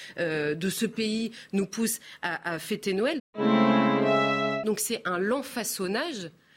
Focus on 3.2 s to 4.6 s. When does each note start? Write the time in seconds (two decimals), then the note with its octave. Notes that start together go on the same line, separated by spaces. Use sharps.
3.38 C#3 G#3 A3 C4 E4
4.04 E5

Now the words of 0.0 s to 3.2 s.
euh, de ce pays nous pousse à, à fêter Noël.